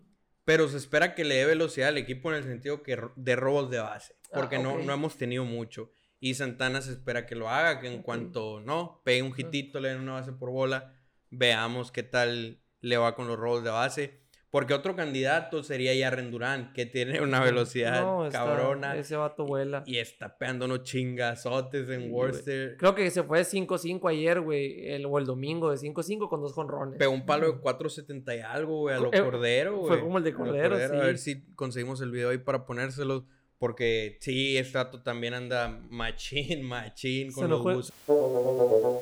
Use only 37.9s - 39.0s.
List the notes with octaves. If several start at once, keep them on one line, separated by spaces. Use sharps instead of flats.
D3
C3
B2
C3
B2
A2
B2